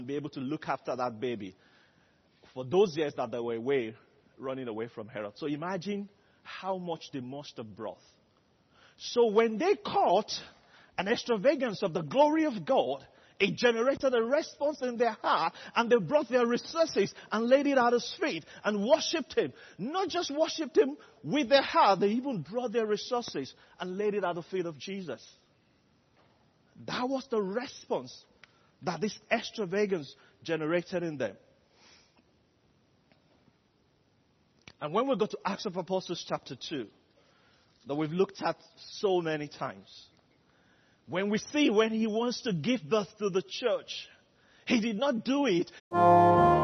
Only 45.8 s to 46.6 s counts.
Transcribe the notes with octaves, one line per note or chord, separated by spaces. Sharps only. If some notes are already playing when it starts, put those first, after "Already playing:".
G#2 F3 F4
D#2 D#3 F4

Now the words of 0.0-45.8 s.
be able to look after that baby for those years that they were away, running away from Herod. So imagine how much they must have brought. So when they caught an extravagance of the glory of God, it generated a response in their heart and they brought their resources and laid it at his feet and worshipped him. Not just worshipped him with their heart, they even brought their resources and laid it at the feet of Jesus. That was the response that this extravagance generated in them. And when we go to Acts of Apostles chapter 2, that we've looked at so many times, when we see when he wants to give birth to the church, he did not do it